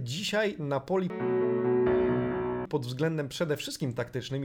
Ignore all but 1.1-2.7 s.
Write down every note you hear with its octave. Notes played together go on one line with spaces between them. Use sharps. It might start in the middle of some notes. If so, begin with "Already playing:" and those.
Already playing: F#3 A3
B2
A3
B2
B1
B1
B2